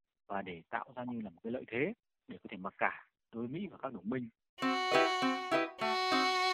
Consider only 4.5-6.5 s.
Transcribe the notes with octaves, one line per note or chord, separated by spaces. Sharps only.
C4 F#4
E4 G4 B4 D#5
C4
E4 G4 B4 D#5
A3 F#4
C4 D#4